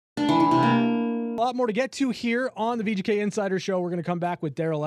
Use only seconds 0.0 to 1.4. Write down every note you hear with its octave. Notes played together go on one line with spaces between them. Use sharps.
D4
E3
E3
C3
A#3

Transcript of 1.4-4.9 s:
lot more to get to here on the VGK Insider Show. We're going to come back with Daryl